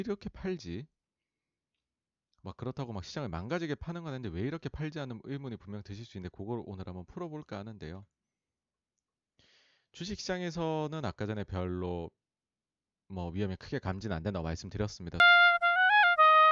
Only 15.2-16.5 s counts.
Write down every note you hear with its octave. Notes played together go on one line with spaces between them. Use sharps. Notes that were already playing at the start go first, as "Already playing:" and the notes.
Already playing: F5
F5
F#5
G#5
F5
D#5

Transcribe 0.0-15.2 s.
이렇게 팔지? 막 그렇다고 막 시장을 망가지게 파는 건 아닌데 왜 이렇게 팔지 않는 의문이 분명 드실 수 있는데 그걸 오늘 한번 풀어볼까 하는데요. 주식시장에서는 아까 전에 별로 뭐 위험이 크게 감지는 안 된다고 말씀드렸습니다.